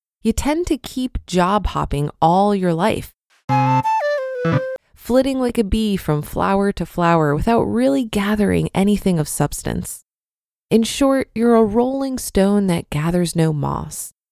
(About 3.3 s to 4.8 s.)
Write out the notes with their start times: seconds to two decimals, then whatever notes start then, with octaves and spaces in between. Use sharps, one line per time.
3.49 C3 G#5
3.67 A5
3.84 A5
4.01 D5
4.18 C5
4.35 B4
4.45 E3
4.52 B2 D3 C5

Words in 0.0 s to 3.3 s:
You tend to keep job hopping all your life,